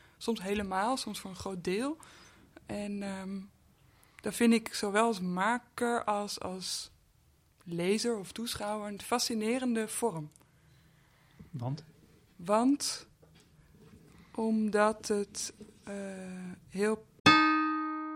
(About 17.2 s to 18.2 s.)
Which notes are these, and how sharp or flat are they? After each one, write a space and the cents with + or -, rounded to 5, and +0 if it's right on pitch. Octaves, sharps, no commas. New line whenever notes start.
D#4 +0 A5 -25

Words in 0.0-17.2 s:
Soms helemaal, soms voor een groot deel. En um, daar vind ik zowel als maker als als lezer of toeschouwer een fascinerende vorm. Want? Want omdat het uh, heel